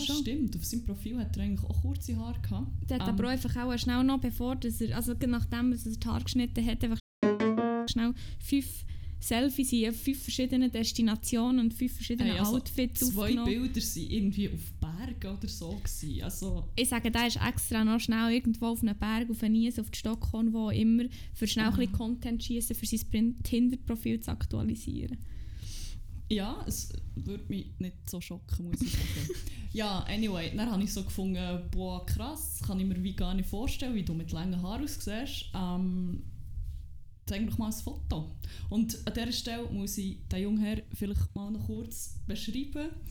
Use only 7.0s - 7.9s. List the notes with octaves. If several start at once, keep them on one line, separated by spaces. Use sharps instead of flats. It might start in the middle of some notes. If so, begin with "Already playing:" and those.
G#3
A3
A#3